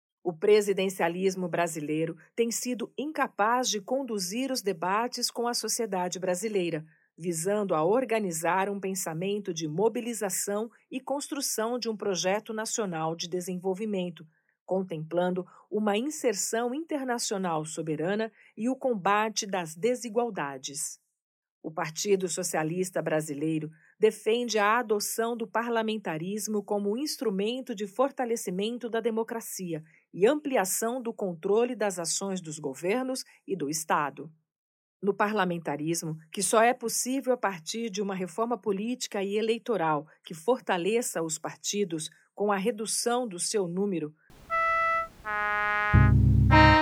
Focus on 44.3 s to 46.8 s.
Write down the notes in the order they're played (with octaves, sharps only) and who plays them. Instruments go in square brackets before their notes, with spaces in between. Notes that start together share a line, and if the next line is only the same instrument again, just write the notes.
[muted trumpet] E5
G#3
[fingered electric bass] C#2 G#2 C3
[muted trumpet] C4 [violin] D#4